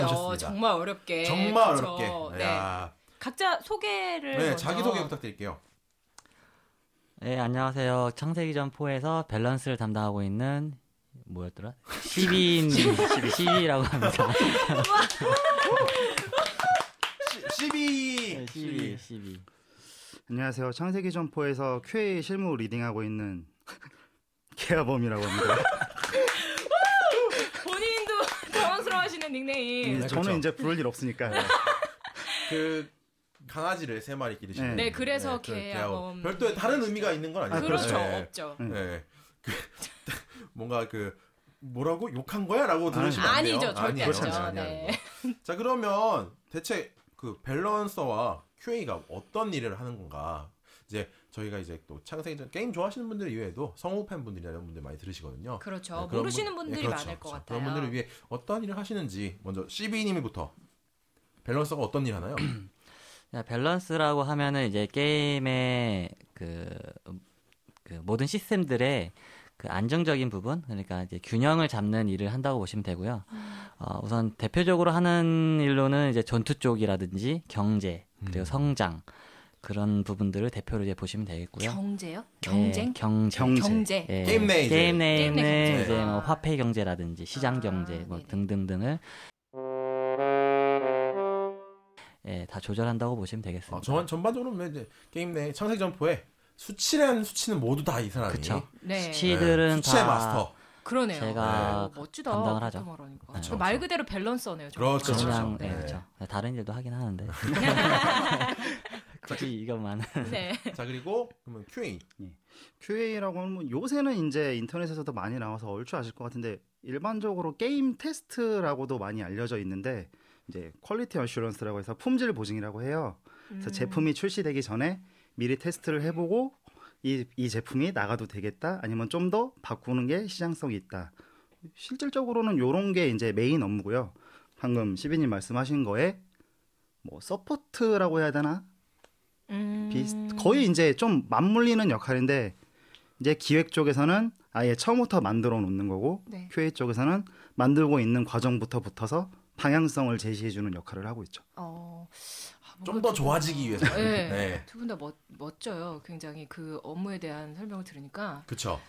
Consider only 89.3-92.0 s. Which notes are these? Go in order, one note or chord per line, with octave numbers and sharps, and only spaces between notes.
C3
C#3
C3
G3